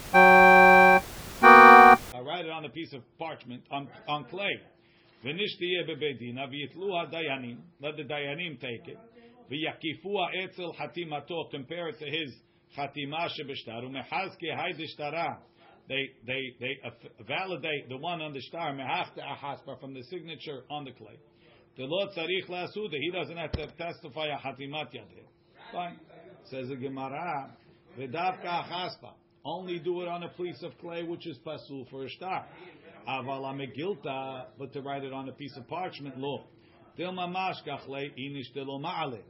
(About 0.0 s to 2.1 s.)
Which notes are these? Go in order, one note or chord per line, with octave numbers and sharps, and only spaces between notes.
F#3 G5
A#3 B3 F#4 G5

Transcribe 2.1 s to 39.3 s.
Write it on a piece of parchment, on, on clay. ונשתהיה בבית דינה, ויתלו הדיינים, let the דיינים take it. V'yakifua etzel hatimato. Compare it to his chatima shebeshtar. Umehazke hay deshtara. They they they validate the one on the shtar mehafta ahaspa from the signature on the clay. The Lord tzarich lasuda. He doesn't have to testify a hatimat yadeh. Fine. Says the Gemara. V'davka ahaspa. Only do it on a piece of clay which is pasul for a shtar. Avala megilta, but to write it on a piece of parchment, look lo. Dilma mashkachle inish ma'ale.